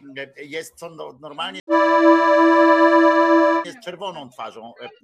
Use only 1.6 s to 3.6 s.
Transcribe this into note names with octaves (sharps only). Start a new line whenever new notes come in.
E4 D5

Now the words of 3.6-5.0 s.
jest czerwoną twarzą